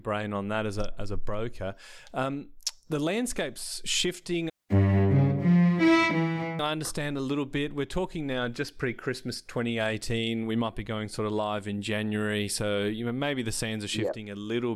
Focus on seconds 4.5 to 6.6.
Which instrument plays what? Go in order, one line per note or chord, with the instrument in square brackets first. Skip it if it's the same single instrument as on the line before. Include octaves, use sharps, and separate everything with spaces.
[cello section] G2
C#3
F3
E4
E3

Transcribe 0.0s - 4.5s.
brain on that as a as a broker. Um, the landscape's shifting.